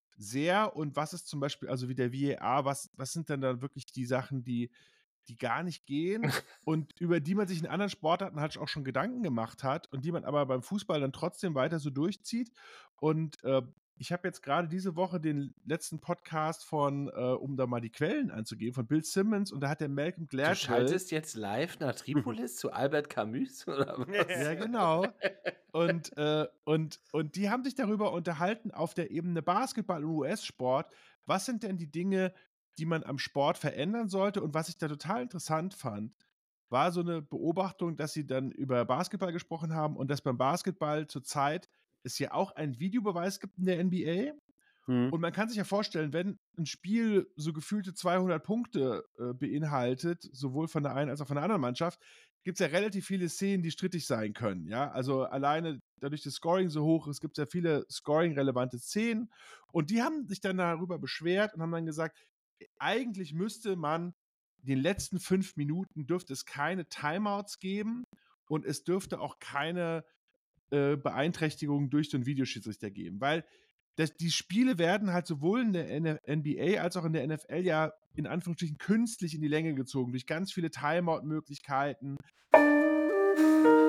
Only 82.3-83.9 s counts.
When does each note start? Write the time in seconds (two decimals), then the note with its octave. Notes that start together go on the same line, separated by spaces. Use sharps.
82.54 D4 D5
82.82 D#4
83.09 A4
83.13 G4
83.36 D#4
83.64 A#4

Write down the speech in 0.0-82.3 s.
sehr und was ist zum Beispiel, also wie der VAR, was, was sind denn da wirklich die Sachen, die, die gar nicht gehen und über die man sich in anderen Sportarten halt auch schon Gedanken gemacht hat und die man aber beim Fußball dann trotzdem weiter so durchzieht. Und äh, ich habe jetzt gerade diese Woche den letzten Podcast von, äh, um da mal die Quellen anzugeben, von Bill Simmons und da hat der Malcolm Gladwell. Du schaltest jetzt live nach Tripolis zu Albert Camus oder was? Ja, genau. Und, äh, und, und die haben sich darüber unterhalten auf der Ebene Basketball und US-Sport. Was sind denn die Dinge, die man am Sport verändern sollte? Und was ich da total interessant fand, war so eine Beobachtung, dass sie dann über Basketball gesprochen haben und dass beim Basketball zurzeit es ja auch einen Videobeweis gibt in der NBA Mhm. Und man kann sich ja vorstellen, wenn ein Spiel so gefühlte 200 Punkte äh, beinhaltet, sowohl von der einen als auch von der anderen Mannschaft, gibt es ja relativ viele Szenen, die strittig sein können. Ja, also alleine dadurch das Scoring so hoch ist, gibt es ja viele Scoring-relevante Szenen. Und die haben sich dann darüber beschwert und haben dann gesagt, eigentlich müsste man den letzten fünf Minuten dürfte es keine Timeouts geben und es dürfte auch keine äh, Beeinträchtigung durch einen Videoschiedsrichter geben, weil das, die Spiele werden halt sowohl in der NBA als auch in der NFL ja in Anführungsstrichen künstlich in die Länge gezogen, durch ganz viele Timeout-Möglichkeiten.